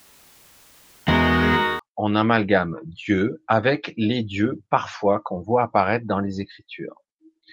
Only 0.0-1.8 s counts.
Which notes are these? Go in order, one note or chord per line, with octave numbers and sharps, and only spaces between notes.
E2 G#3 D#4 F#4 A#4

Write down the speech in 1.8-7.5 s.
on amalgame Dieu avec les dieux parfois qu'on voit apparaître dans les Écritures.